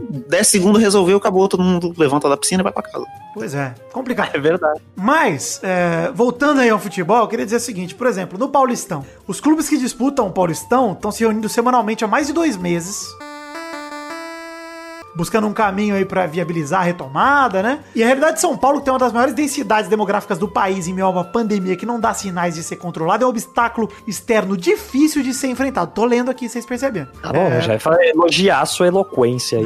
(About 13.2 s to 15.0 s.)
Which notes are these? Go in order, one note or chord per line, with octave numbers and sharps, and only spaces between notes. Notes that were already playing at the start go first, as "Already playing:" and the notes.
Already playing: D4
E4
D4
D4
E4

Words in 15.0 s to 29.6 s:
buscando um caminho aí pra viabilizar a retomada, né? E a realidade de São Paulo, que tem uma das maiores densidades demográficas do país em meio a uma pandemia que não dá sinais de ser controlada, é um obstáculo externo difícil de ser enfrentado. Tô lendo aqui, vocês perceberam. Tá bom, já ia falar- elogiar a sua eloquência aí.